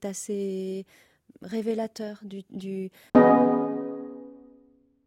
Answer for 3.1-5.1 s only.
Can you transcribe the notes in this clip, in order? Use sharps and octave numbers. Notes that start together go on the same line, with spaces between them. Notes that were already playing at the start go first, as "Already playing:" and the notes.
B3 C#4 G#4 D#5